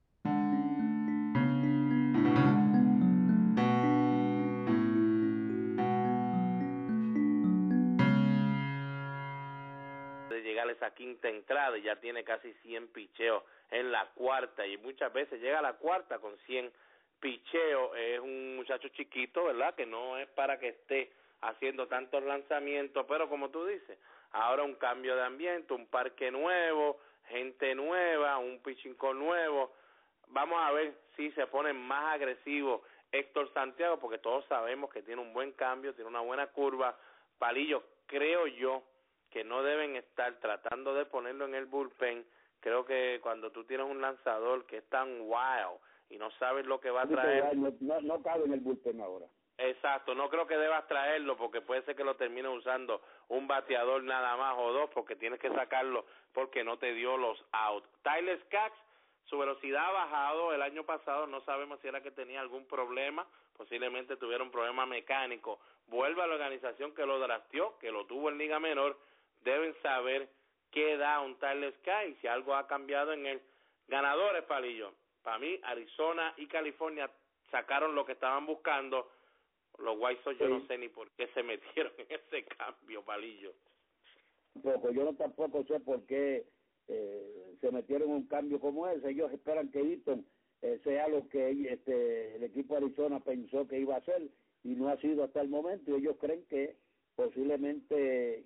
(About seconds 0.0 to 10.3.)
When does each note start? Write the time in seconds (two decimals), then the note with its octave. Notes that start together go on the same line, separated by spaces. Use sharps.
0.25 D3 G#3
0.53 C#4
0.79 A3
1.08 D4
1.35 C#3 B3
1.64 D4
1.91 B3
2.14 A2 D4
2.25 B2
2.36 C#3
2.46 D3 G#3
2.74 B3
3.02 F#3
3.29 A3
3.57 B2 B3
3.84 D4
4.12 G#3
4.40 C#4
4.67 A2 B3
4.96 E4
5.23 C#4
5.50 F#4
5.78 B2 G#3
6.05 B3
6.33 F#3
6.61 C#4
6.89 A3
7.16 D4
7.44 F#3
7.71 B3
7.99 C#3 G#3